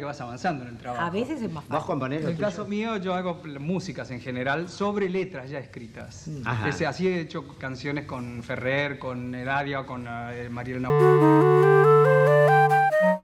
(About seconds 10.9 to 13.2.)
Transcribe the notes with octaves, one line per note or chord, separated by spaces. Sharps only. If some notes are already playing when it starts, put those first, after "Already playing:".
Already playing: D3
F#4
D#4
F#4
G4
A4
C5
D5
G5
G5
D#5
F#3